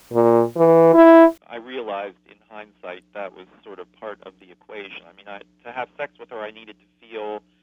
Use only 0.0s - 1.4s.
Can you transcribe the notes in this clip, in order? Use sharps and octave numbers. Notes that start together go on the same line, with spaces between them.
A#2
E3
E4